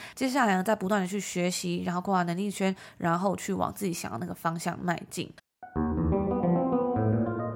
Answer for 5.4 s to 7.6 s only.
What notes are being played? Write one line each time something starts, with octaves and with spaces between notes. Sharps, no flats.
F#5
D#2
E2
G3
B3
F3
C4
B3
A2
A#2
F4
D#5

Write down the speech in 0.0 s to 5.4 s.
接下来呢，再不断的去学习，然后扩大能力圈，然后去往自己想要那个方向迈进。